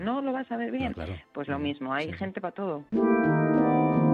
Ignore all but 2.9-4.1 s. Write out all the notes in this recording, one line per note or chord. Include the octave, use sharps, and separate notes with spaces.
A3 A#3 E4 G4
D#3 D#4
B3 C4 D5
D#3 F3 A#3 C4